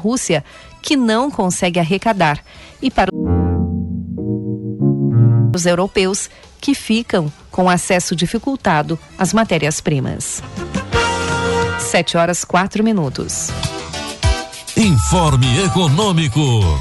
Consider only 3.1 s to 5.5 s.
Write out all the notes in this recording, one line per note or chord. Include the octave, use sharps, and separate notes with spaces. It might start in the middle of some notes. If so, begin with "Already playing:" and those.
Already playing: F3 G#3 B3 D#4 A#4
F2
D#3 F#3 A#3
A#2 G#3 D#4 F#4 A#4
C#3 G#3 C#4 F4
A#2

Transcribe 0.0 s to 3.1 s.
Rússia, que não consegue arrecadar, e para